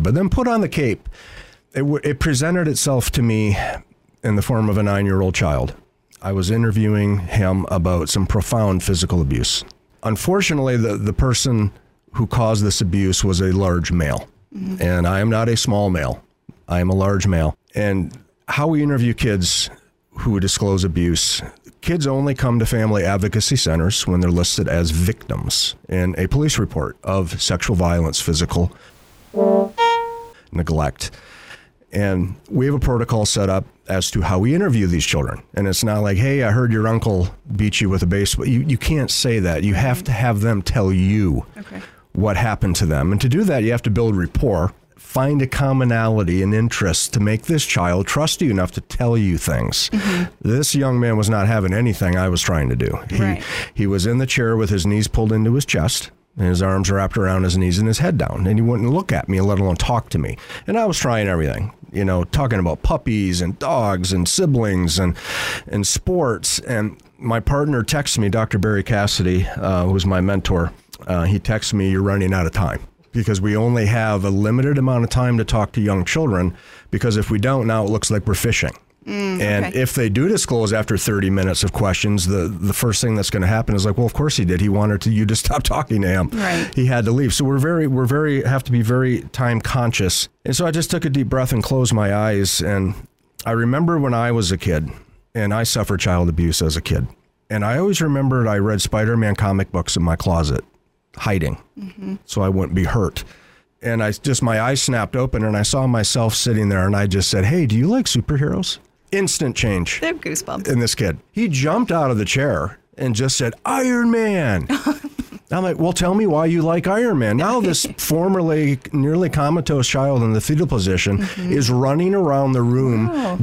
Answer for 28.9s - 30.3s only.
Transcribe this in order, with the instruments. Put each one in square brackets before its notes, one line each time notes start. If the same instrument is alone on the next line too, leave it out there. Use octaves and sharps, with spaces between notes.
[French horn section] G3 A3
[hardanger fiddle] A#4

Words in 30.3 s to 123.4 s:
neglect. And we have a protocol set up as to how we interview these children. And it's not like, hey, I heard your uncle beat you with a baseball. You, you can't say that. You have to have them tell you Okay. what happened to them. And to do that, you have to build rapport, find a commonality and interest to make this child trust you enough to tell you things. Mm-hmm. This young man was not having anything I was trying to do. He, Right. he was in the chair with his knees pulled into his chest. And his arms wrapped around his knees and his head down. And he wouldn't look at me, let alone talk to me. And I was trying everything, you know, talking about puppies and dogs and siblings and, and sports. And my partner texts me, Dr. Barry Cassidy, uh, who was my mentor. Uh, he texts me, You're running out of time because we only have a limited amount of time to talk to young children. Because if we don't, now it looks like we're fishing. Mm, and okay. if they do disclose after 30 minutes of questions, the, the first thing that's going to happen is like, well, of course he did. He wanted to, you to stop talking to him. Right. He had to leave. So we're very, we're very, have to be very time conscious. And so I just took a deep breath and closed my eyes. And I remember when I was a kid and I suffered child abuse as a kid. And I always remembered I read Spider Man comic books in my closet, hiding, mm-hmm. so I wouldn't be hurt. And I just, my eyes snapped open and I saw myself sitting there and I just said, Hey, do you like superheroes? Instant change They have goosebumps. in this kid. He jumped out of the chair and just said, Iron Man. I'm like, well, tell me why you like Iron Man. Now, this formerly nearly comatose child in the fetal position is running around the room